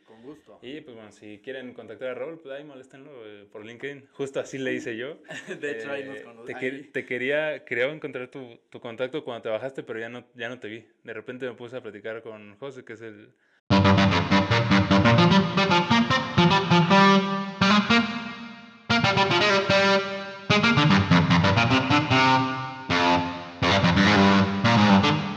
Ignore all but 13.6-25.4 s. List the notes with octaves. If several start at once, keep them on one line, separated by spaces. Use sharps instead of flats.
G2
G2
G2
F2
G2
A#2
G2
G2
A#2
F3
G3
G3
F3
A#3
C4
F3
G3
F3
G3
G3
G#3
A#3
A#3
G3
G3
F3
G#3
G3
G3
G#3
A#3
D3
G2
F2
F2
G2
A#2
C3
D3
C3
F2
F2
G2
F2
G2
G#2
G2
A#2
G#2
G2
D3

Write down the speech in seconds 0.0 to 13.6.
Con gusto. Y pues bueno, si quieren contactar a Raúl, pues ahí moléstenlo eh, por LinkedIn. Justo así le hice yo. de hecho, ahí nos eh, conocemos. Te, te, quería, quería encontrar tu, tu, contacto cuando te bajaste, pero ya no, ya no te vi. De repente me puse a platicar con José, que es el,